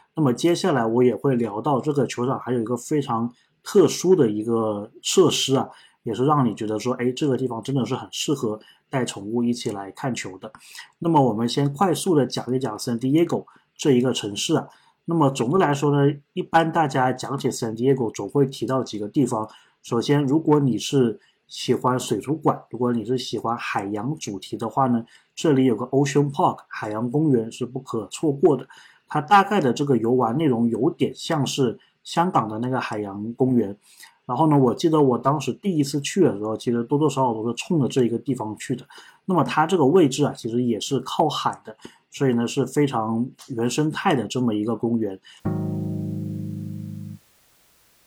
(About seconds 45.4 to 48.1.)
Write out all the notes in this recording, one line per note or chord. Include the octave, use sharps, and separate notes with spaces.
G#2 D#3 F#3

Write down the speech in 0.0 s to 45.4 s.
那么接下来我也会聊到这个球场还有一个非常特殊的一个设施啊，也是让你觉得说，哎，这个地方真的是很适合带宠物一起来看球的。那么我们先快速的讲一讲 San Diego 这一个城市啊。那么总的来说呢，一般大家讲起 San Diego 总会提到几个地方。首先，如果你是喜欢水族馆，如果你是喜欢海洋主题的话呢，这里有个 Ocean Park 海洋公园是不可错过的。它大概的这个游玩内容有点像是香港的那个海洋公园。然后呢，我记得我当时第一次去的时候，其实多多少少都是冲着这一个地方去的。那么它这个位置啊，其实也是靠海的，所以呢是非常原生态的这么一个公园。